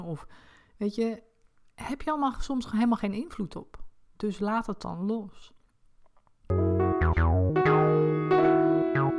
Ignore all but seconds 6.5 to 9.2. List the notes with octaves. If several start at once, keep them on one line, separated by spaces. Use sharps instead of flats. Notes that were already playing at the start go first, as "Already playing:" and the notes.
Already playing: F#2 G#4
E4
F#4
E2
E2
F#2
D#3
F#4
D#3 G#4
F#4
E4
F#4
C#3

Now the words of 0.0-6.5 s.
Of weet je, heb je allemaal soms helemaal geen invloed op. Dus laat het dan los.